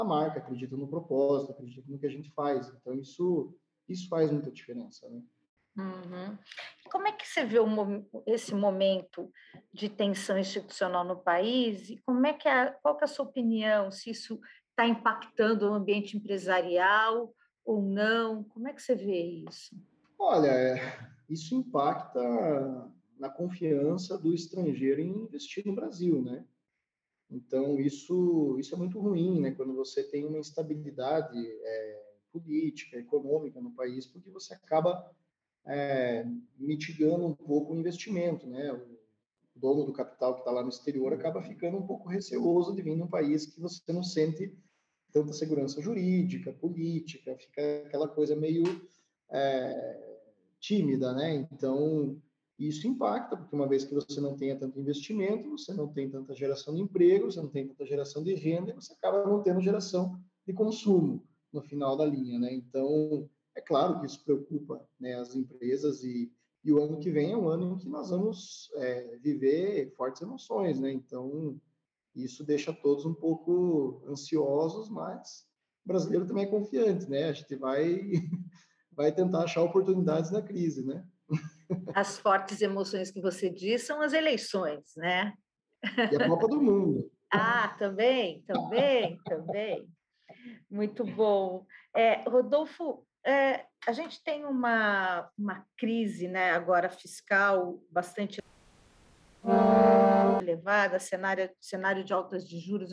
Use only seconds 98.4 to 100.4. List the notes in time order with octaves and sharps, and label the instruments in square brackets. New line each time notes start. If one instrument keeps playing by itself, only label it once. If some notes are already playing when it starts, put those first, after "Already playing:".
[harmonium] G3 A3 A#3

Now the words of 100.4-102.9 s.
elevada, cenário, cenário de altas de juros,